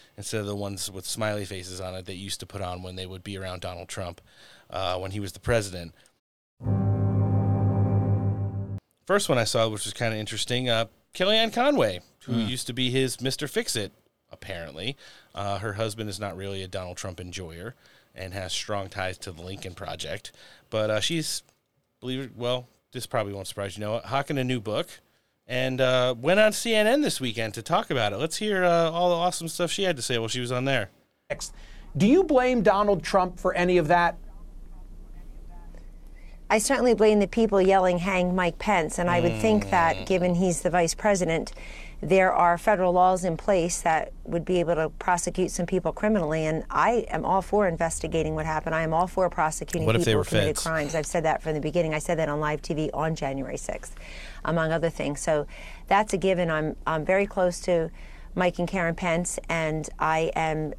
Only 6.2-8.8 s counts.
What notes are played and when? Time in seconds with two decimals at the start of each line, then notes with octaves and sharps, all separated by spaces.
6.62 G#1 G2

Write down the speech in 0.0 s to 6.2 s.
instead of the ones with smiley faces on it that used to put on when they would be around Donald Trump uh, when he was the president.